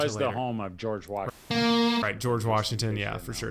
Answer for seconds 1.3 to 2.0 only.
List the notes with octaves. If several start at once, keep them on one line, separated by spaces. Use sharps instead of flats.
A#3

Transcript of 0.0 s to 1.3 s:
was the later. home of George Washington.